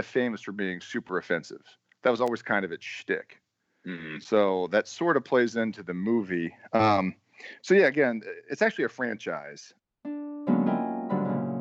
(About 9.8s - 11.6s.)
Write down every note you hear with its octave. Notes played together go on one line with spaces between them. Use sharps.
D4
D3 F#3 G#3 A#3 B3 C#4
E4 F4 A#4 D#5 G5 G#5
G#2 D3 F#3 G3 B5
A#2 C#3